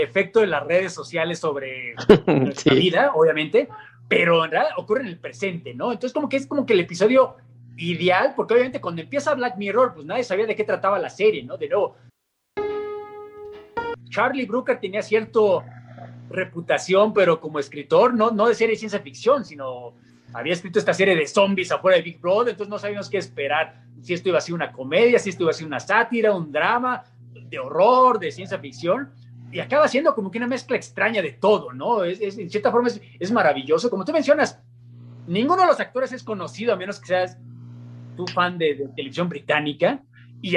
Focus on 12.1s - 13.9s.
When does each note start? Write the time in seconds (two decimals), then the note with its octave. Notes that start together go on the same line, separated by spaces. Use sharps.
12.57 G#4
13.77 A#4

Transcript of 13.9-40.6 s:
Charlie Brooker tenía cierta reputación, pero como escritor, no, no de serie de ciencia ficción, sino había escrito esta serie de zombies afuera de Big Brother, entonces no sabíamos qué esperar, si esto iba a ser una comedia, si esto iba a ser una sátira, un drama, de horror, de ciencia ficción, y acaba siendo como que una mezcla extraña de todo, ¿no? Es, en cierta forma es, maravilloso. Como tú mencionas, ninguno de los actores es conocido, a menos que seas tú fan de, televisión británica, y